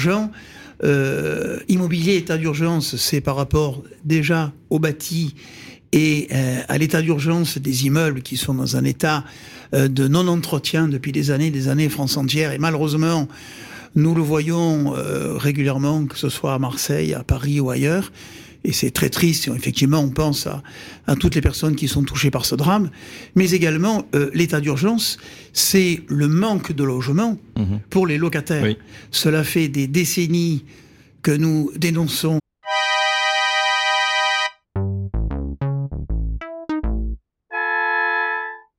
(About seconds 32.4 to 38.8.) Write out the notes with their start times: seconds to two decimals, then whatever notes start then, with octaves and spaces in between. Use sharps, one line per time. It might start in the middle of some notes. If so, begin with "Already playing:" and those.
32.65 D#5 G5 B5
34.76 G2
35.14 A1
35.30 C#2
35.61 C#3
35.92 D1
36.10 A1
36.41 E4
36.69 D#4
36.83 A1
37.53 F4 A4 G#5 A5 B5